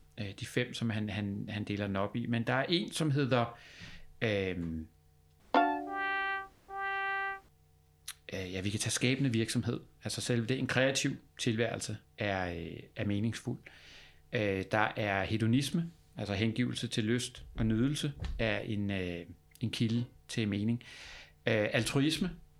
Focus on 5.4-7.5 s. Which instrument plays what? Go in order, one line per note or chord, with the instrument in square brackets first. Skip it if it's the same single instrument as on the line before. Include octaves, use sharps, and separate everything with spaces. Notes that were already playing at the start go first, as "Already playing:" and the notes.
[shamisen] D4 F#4 F5 [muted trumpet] A5
[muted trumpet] G4
G4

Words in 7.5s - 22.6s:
øh, ja, vi kan tage skabende virksomhed. Altså selv det, en kreativ tilværelse er, øh, er meningsfuld. Øh, der er hedonisme, altså hengivelse til lyst og nydelse, er en, øh, en kilde til mening. Øh, altruisme